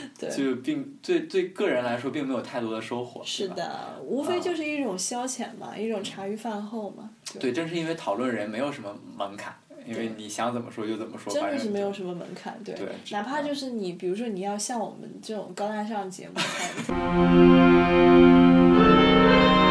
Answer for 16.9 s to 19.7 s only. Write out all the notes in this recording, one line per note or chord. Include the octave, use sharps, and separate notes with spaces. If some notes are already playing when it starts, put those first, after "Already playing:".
Already playing: F3 C4
F4
D#3 F#3 C4 A4
C5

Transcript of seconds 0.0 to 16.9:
对就并对对个人来说，并没有太多的收获。是。的，无非就是一种消遣嘛，一种茶余饭后嘛。对，正是因为讨论人没有什么门槛，因为你想怎么说就怎么说，真的是没有什么门槛，对，对哪怕就是你，比如说你要像我们这种高大上节目